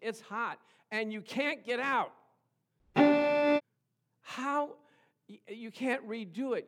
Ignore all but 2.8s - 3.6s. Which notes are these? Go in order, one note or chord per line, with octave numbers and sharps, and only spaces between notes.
D4